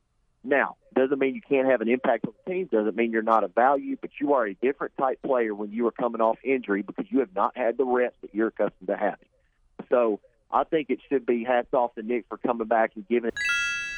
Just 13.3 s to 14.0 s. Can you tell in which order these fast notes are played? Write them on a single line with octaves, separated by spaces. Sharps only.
G#6 B6 E7 F6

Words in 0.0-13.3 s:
Now, doesn't mean you can't have an impact on the team, doesn't mean you're not a value, but you are a different type player when you are coming off injury because you have not had the reps that you're accustomed to having. So I think it should be hats off to Nick for coming back and giving